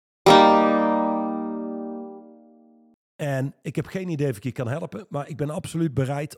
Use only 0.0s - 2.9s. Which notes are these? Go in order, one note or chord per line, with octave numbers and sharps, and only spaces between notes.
G3 A#3 D#4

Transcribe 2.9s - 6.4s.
En ik heb geen idee of ik je kan helpen, maar ik ben absoluut bereid